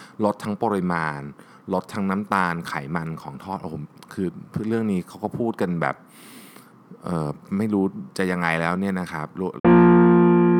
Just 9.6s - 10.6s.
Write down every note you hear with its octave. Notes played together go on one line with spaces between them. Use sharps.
F3 A#3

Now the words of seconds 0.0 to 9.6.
ลดทั้งปริมาณลดทั้งน้ำตาลไขมันของทอดโอ้โหคือเรื่องนี้เขาก็พูดกันแบบไม่รู้จะยังไงแล้วเนี่ยนะครับ